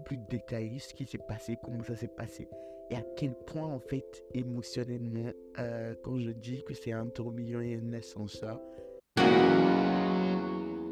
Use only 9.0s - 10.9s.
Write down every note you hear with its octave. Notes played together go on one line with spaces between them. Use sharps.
E2 F#3 A#3 C#4 F#4 B4 D#5